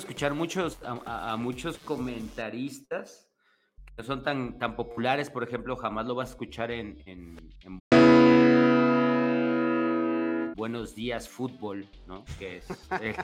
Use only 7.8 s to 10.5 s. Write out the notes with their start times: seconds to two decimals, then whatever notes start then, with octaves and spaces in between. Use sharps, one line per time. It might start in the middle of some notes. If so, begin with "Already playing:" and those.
7.92 C#3 B3 E4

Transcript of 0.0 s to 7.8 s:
escuchar muchos, a, muchos comentaristas son tan, tan populares, por ejemplo, jamás lo vas a escuchar en, en,